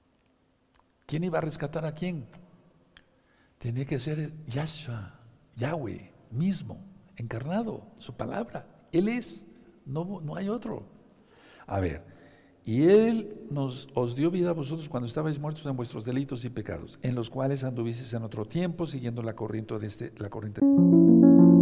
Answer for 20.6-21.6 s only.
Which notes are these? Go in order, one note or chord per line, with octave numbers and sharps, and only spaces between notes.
C#4
F3
E4
A#3
C#4
F3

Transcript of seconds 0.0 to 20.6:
¿Quién iba a rescatar a quién? Tenía que ser Yahshua, Yahweh mismo, encarnado, su palabra. Él es, no, no hay otro. A ver, y Él nos, os dio vida a vosotros cuando estabais muertos en vuestros delitos y pecados, en los cuales anduvisteis en otro tiempo, siguiendo la corriente, de este, la corriente